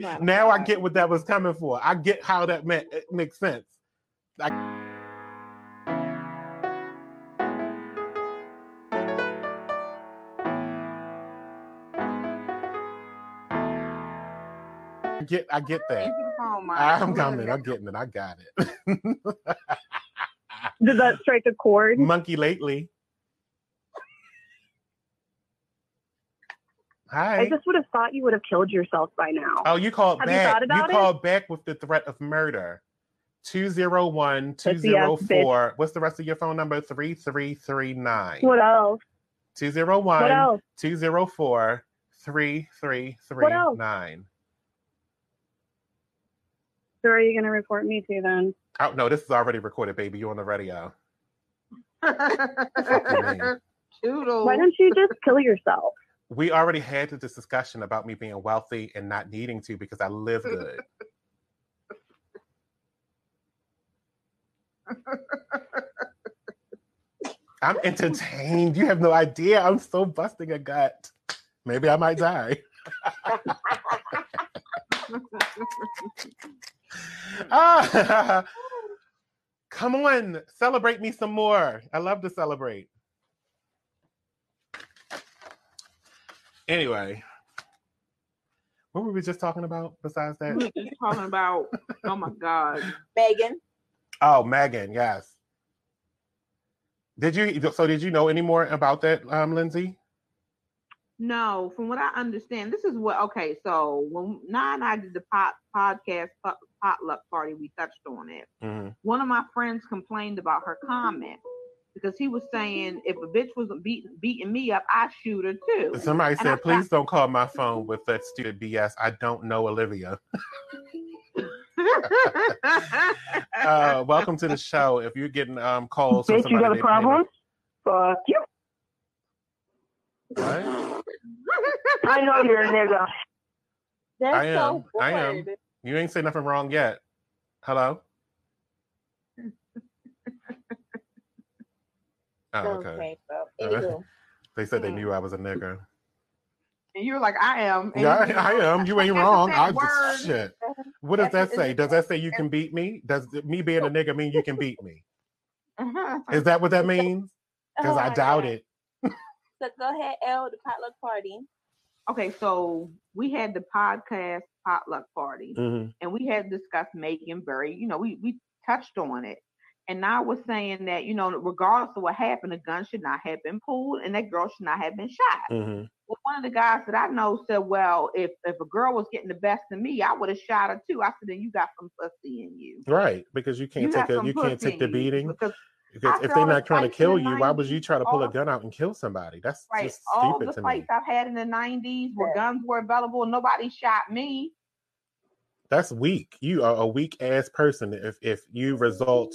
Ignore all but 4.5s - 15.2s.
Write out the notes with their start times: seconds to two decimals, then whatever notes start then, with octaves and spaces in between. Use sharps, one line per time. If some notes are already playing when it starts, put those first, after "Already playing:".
Already playing: G#2 G#3 B3
5.87 C#3 E3 B3 E4
6.63 F#4
7.39 A2 G#3 B3 F#4
7.59 E4
7.97 G#4
8.15 G#4
8.92 A2 F#3 A3 A4
9.08 C#5
9.18 B4
9.43 D5
9.69 D5
10.39 F#4
10.45 A2 E3 B3 E4
11.94 E4
11.98 G#2 G#3 B3 F#4
12.24 E4
12.48 F#4
12.63 F#4
12.74 G#4
13.51 E2 B2 A3
15.04 A3 F#4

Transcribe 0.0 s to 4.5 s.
now I get what that was coming for. I get how that meant. It makes sense. I